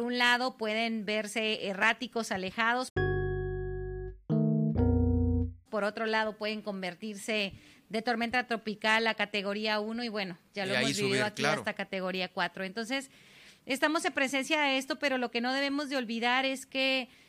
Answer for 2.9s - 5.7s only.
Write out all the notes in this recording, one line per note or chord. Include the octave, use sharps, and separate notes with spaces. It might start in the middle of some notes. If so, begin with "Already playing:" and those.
G1 F#4 G#6
D#3 A3
A#1 F2 B3 A#4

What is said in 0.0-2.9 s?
un lado pueden verse erráticos, alejados,